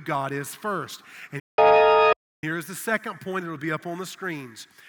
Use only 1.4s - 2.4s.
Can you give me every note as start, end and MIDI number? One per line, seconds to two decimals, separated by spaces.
1.58 2.12 69
1.58 2.12 75
1.58 2.12 77
1.58 2.12 80
1.58 2.12 82
1.58 2.12 87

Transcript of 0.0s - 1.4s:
God is first. And